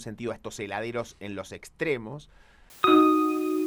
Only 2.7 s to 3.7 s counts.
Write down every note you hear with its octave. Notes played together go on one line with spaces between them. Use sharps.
D#4 F#4 D#6